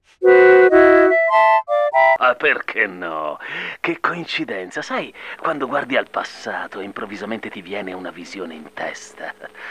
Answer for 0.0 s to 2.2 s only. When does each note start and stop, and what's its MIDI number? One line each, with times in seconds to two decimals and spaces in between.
0.23 0.67 66
0.23 0.67 71
0.23 0.67 72
0.70 1.08 64
0.70 1.08 66
0.70 1.08 75
1.08 1.29 76
1.30 1.56 76
1.30 1.56 81
1.30 1.56 84
1.69 1.87 74
1.69 1.87 77
1.69 1.87 86
1.93 2.13 76
1.93 2.13 79
1.93 2.13 82
1.93 2.13 83